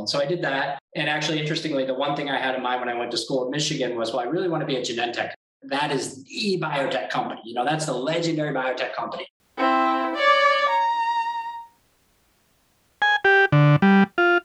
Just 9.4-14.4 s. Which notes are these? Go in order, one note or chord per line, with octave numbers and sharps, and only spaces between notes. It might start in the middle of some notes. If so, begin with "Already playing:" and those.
C4 E4
C#5 D5
A#5
G#5
G4
D3
G3
F4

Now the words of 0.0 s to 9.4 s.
And so I did that. And actually, interestingly, the one thing I had in mind when I went to school at Michigan was, well, I really want to be at Genentech. That is the biotech company. You know, that's the legendary biotech company.